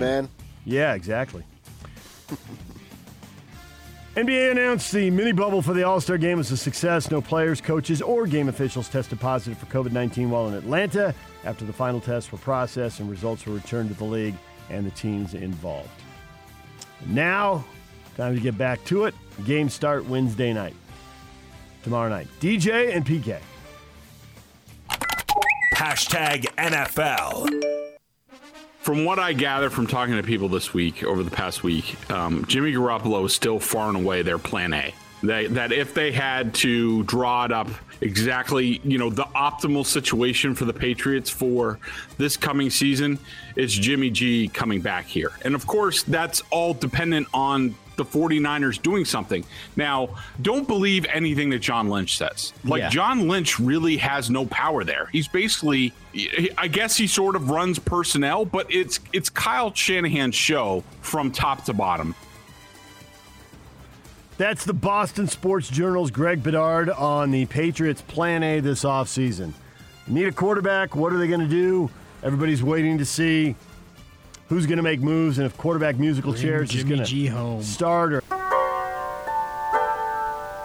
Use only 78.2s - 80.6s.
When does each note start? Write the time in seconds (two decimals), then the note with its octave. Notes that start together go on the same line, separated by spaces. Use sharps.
78.31 F#4
78.51 A#4 C5 D5 C6
79.27 A5
79.73 A4 B4 D5 G5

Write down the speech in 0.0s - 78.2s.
man. Yeah, exactly. NBA announced the mini bubble for the All Star game was a success. No players, coaches, or game officials tested positive for COVID 19 while in Atlanta. After the final tests were processed and results were returned to the league and the teams involved. Now, time to get back to it. Games start Wednesday night. Tomorrow night. DJ and PK. Hashtag NFL. From what I gather from talking to people this week, over the past week, um, Jimmy Garoppolo is still far and away their plan A. That, that if they had to draw it up exactly, you know, the optimal situation for the Patriots for this coming season is Jimmy G coming back here. And of course, that's all dependent on the 49ers doing something. Now, don't believe anything that John Lynch says. Like, Yeah. John Lynch really has no power there. He's basically, I guess he sort of runs personnel, but it's it's Kyle Shanahan's show from top to bottom. That's the Boston Sports Journal's Greg Bedard on the Patriots' Plan A this offseason. Need a quarterback. What are they going to do? Everybody's waiting to see who's going to make moves and if quarterback musical chairs is going to start or